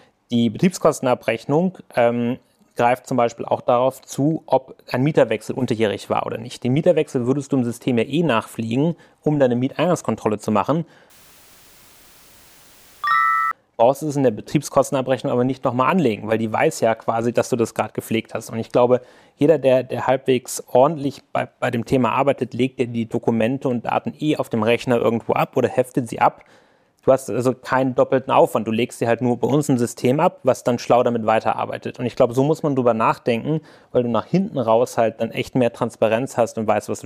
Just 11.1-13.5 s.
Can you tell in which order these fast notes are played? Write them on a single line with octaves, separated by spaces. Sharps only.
D6 A#6 E6 B6